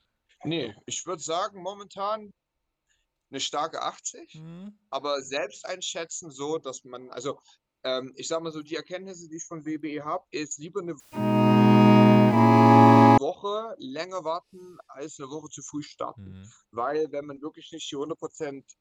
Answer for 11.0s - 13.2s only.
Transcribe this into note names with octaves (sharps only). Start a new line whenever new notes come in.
B2 G#3 D#4
A#2 A#3 C#4 E4 G#4